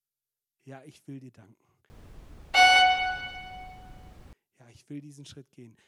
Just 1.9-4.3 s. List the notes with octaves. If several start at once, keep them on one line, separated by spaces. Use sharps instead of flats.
F#5